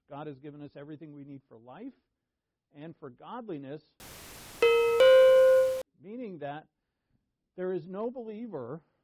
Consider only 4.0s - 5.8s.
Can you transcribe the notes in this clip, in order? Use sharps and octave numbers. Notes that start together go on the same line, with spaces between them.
A#4
C5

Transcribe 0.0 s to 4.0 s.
God has given us everything we need for life and for godliness